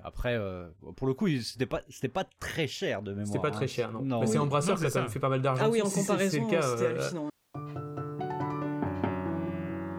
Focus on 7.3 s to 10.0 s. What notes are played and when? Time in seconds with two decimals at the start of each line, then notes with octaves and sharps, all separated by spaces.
7.54 D3 D6
7.76 D3 E6
7.97 D3 E6
8.19 F#3 F#5
8.30 A5
8.40 D3 B5
8.50 D6
8.62 D4
8.82 F#2
9.04 F#2
9.26 E3
9.47 E3
9.68 E3